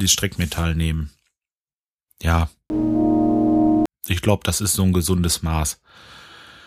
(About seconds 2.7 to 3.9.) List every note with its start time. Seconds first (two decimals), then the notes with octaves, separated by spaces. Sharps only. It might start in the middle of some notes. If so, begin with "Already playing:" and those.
Already playing: A#2 G#3 D#4
2.95 F4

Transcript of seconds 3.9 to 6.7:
ich glaube, das ist so ein gesundes Maß.